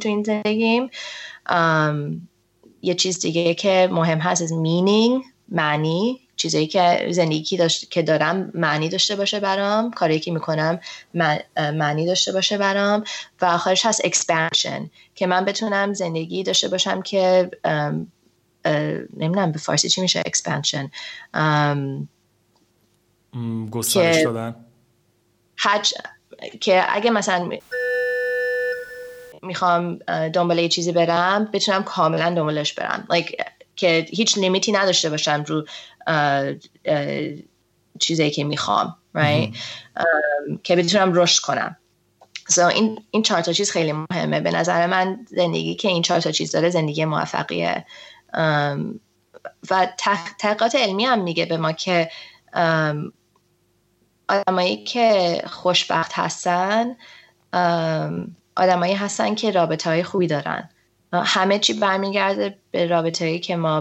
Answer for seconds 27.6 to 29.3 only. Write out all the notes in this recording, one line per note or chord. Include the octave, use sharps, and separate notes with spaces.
B4 A6